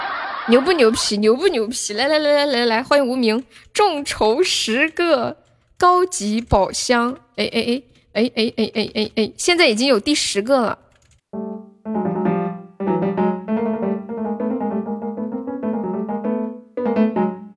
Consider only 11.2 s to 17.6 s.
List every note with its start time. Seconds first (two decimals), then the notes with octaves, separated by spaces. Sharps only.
11.33 G3 A3
11.85 A3
11.94 F#3 G#3
12.05 F3 G3
12.15 F#3 G#3
12.25 F3 G3
12.80 G3
12.87 E3 F#3
13.02 F3 G3
13.17 F#3 G#3
13.48 A3
13.57 A#3
13.66 A3
13.73 A#3
13.82 G3 A3
14.09 A#3
14.17 A3
14.24 G#3 A#3
14.40 A3 B3
14.50 A#3 C4
14.60 G#3 A#3
14.70 G3 A3
14.86 G#3 A#3
15.01 G#3 A#3
15.17 A3 B3
15.32 A#3 C4
15.47 B3 C#4
15.63 A3 B3
15.73 G#3 A#3
15.84 F#3 G#3
15.93 G3 A3
16.08 G#3 A#3
16.24 A3 B3
16.77 B3
16.85 G#3 A#3
16.96 A3 B3
17.16 F#3 G#3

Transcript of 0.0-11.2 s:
牛不牛皮？牛不牛皮？来来来来来来，欢迎无名，众筹十个高级宝箱。哎哎哎哎哎哎哎哎哎，现在已经有第十个了，